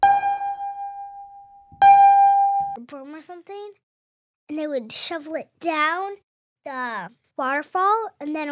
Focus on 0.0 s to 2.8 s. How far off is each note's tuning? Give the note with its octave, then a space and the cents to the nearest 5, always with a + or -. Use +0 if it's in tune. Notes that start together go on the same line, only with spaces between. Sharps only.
G5 +35
G5 +25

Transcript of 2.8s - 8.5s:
a broom or something and they would shovel it down the waterfall and then it